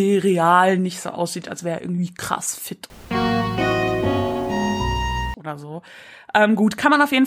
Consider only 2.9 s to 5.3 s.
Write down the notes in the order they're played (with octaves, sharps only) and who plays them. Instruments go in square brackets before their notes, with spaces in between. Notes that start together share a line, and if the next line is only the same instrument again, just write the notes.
[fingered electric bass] A1 F#3 [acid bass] A#3 [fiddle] F#4
[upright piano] C4 E4 [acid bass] F#4 [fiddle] D#5
[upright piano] G1 [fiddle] C#4
[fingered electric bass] G#3 [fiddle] A#5
[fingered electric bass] B1 [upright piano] B5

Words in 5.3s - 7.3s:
oder so. Ähm, gut, kann man auf jeden